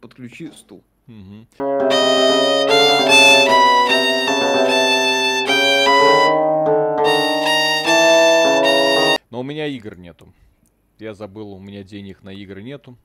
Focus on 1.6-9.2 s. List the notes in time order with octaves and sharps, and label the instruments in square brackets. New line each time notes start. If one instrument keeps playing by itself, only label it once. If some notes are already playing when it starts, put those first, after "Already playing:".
Already playing: [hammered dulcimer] C#3
C3
[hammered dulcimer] C#3 [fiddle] D#5
[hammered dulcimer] C3
C3
C#3
[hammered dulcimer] D3 [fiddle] F5
[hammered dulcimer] D3
C#3
C3
[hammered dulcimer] C#3 [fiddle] A5
[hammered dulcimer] C3
[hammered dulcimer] B2 [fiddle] B5
[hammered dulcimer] C3 [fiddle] A#5
[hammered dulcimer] C#3 [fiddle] A5
[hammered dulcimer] B2
C3
[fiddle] A5
[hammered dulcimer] C#3 [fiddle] G5
[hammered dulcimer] C#3 [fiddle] B5
[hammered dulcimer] D3
D#3
D#3
D3
D3
[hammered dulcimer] D#3 [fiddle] A#5
[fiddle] A#5
[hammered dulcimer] E3 [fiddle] A5
[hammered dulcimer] C#3
[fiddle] A#5
[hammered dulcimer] D#3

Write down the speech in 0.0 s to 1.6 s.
Подключи стул. Мгм.